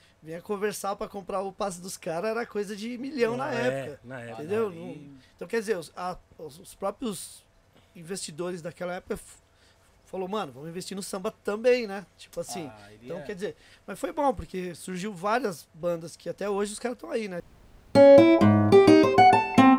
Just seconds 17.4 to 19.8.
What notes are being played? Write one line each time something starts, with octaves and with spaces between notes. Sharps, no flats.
C#4
E4
G#2
G4
D#4
C5
F#5
A5
C4